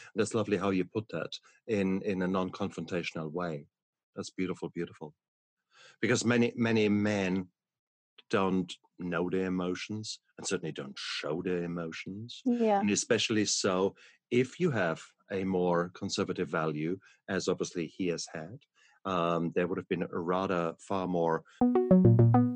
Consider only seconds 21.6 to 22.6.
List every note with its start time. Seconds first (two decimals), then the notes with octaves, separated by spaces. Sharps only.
21.61 B3
21.75 F#4
21.91 F#3
22.05 A#2
22.19 A#2
22.34 B3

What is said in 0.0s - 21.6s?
That's lovely how you put that in in a non-confrontational way. That's beautiful, beautiful. Because many many men don't know their emotions and certainly don't show their emotions. Yeah. And especially so if you have a more conservative value, as obviously he has had, um, there would have been a rather far more